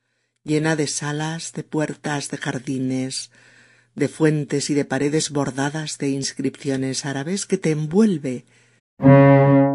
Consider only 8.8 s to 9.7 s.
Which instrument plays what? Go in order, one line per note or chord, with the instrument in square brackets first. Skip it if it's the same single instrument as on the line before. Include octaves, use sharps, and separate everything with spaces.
[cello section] C#3